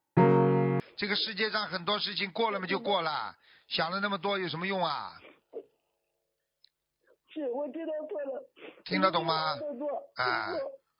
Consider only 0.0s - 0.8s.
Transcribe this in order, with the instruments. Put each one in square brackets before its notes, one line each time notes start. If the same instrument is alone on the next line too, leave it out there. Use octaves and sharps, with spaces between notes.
[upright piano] C#3 F#3 A#3